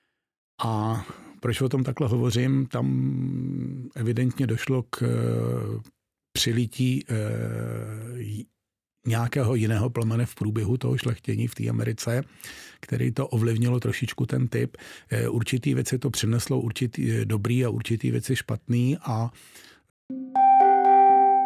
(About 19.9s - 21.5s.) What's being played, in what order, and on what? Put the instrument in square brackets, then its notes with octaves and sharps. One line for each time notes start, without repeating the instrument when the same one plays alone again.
[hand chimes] C4
C4 G5
G4 F#5
G4 G5
C4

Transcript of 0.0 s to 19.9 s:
A proč o tom takhle hovořím? Tam evidentně došlo k přilítí e, nějakého jiného plemene v průběhu toho šlechtění v té Americe, který to ovlivnilo trošičku ten typ. E, určitý věci to přineslo určitý eh, dobrý a určitý věci špatný a